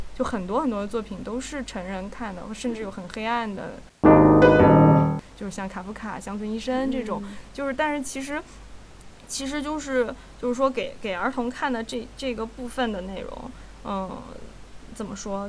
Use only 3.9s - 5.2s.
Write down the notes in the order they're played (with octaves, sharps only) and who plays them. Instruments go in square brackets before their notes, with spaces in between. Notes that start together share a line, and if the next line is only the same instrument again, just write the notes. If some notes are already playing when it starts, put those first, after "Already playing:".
[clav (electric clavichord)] G#1 D#2 D4 [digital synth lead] D#4
[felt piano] B4
D#1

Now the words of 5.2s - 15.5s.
就是像卡夫卡《乡村医生》这种，就是但是其实，其实就是就是说给给儿童看的这这个部分的内容，嗯，怎么说？